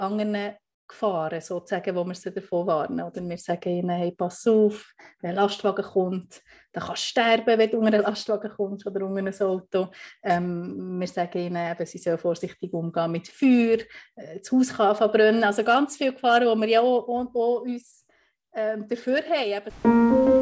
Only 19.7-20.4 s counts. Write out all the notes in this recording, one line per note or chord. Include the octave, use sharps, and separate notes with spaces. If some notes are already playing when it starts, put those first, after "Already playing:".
A#3
C4
C4